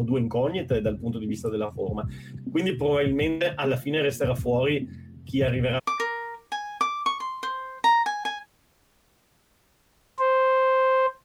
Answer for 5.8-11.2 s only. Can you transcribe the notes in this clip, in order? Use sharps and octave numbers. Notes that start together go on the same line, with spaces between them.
D6
A#4
G#5
D6
C#6
C6
C5
A#5
G#5
G#5
C5